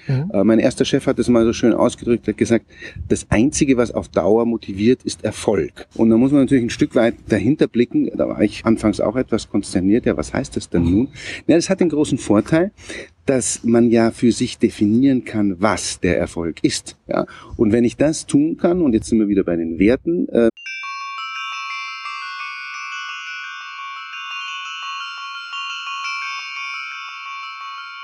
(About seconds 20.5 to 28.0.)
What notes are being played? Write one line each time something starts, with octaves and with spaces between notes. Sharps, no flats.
F7
G6 D7 E7
C#6
C#6
E6
G6 D#7 F7
C#6 D7 E7
C#6 C7 D7
E6
D6 C7 D7
F#6
D6 C#7 D#7
F#6
D6 D7 E7
F#6 E7 F#7
D6 D#7 F7
F#6 D7 E7
G6
C#6
C#6
E6
G6 D#7 F7
C#6 D#7 F7
G7
C#6 E7 F#7
E6 E7 F#7
C#6
F6
C#6
F6
C#6 F7 G7
F6 E7 F#7
C#6 D#7 F7
F6 D7 E7
G6 C#7 D#7
C#6
C#6 C#7 D#7
E6
G6
C#6
C#6
E6
C#6
F6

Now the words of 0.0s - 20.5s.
Mhm. Äh, mein erster Chef hat das mal so schön ausgedrückt, hat gesagt, das Einzige, was auf Dauer motiviert, ist Erfolg. Und da muss man natürlich ein Stück weit dahinter blicken. Da war ich anfangs auch etwas konsterniert. Ja, was heißt das denn nun? Ja, das hat den großen Vorteil, dass man ja für sich definieren kann, was der Erfolg ist. Ja? Und wenn ich das tun kann, und jetzt sind wir wieder bei den Werten, äh,